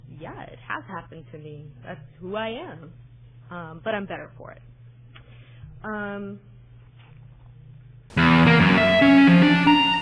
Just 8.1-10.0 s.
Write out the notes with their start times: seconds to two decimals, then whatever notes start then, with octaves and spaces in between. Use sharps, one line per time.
8.17 E2
8.47 A#3
8.60 F#2
8.77 E5
9.02 C#4
9.27 F3
9.42 D4
9.67 A#5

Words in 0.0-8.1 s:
yeah, it has happened to me. That's who I am. Um, but I'm better for it. Um,